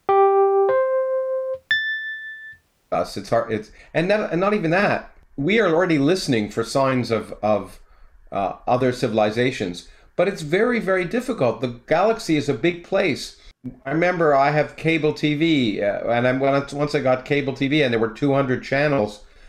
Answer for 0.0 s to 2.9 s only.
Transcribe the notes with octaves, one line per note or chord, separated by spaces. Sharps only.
G4
C5
A6